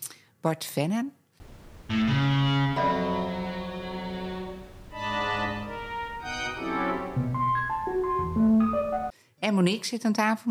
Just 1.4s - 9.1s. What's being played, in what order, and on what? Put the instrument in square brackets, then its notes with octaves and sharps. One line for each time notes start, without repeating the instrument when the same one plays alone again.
[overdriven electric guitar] A2
C#3
[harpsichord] F2 [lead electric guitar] F#3 [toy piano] D5 E5 B5
[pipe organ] G#2 D4 D#5 A5 B5
A#4
B2 D#4 F#5 G5 D#6 G6
F#3 C4 C#4 E4 G4 A4
[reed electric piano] B2
C6
G#6
A5
F#4
C6
E2
A3
D#6
D5
F#5